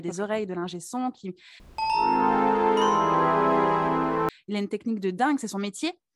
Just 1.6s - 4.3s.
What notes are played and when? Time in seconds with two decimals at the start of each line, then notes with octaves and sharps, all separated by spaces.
1.78 A5
1.90 D#3 G#3 C4 F4 A4 A#5
2.77 B5
2.82 E3 G3 C4 E4 G#4 C6
3.73 E3 A3 C4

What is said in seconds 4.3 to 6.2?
a une technique de dingue, c'est son métier.